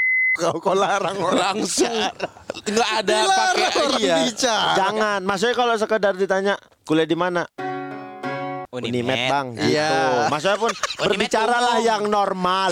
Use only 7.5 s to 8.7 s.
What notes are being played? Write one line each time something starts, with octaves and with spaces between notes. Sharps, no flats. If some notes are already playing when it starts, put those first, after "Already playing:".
C#3 C#4 F#4
G#3
C#3 C#4 F#4